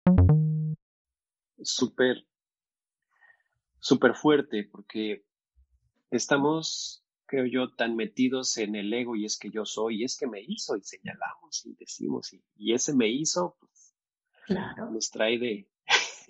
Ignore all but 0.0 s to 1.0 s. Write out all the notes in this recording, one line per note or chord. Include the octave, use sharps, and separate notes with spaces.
F#3
F#2
D#3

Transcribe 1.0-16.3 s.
súper, súper fuerte porque estamos, creo yo, tan metidos en el ego y es que yo soy, y es que me hizo y señalamos y decimos y, ese me hizo, pues, claro. nos trae de...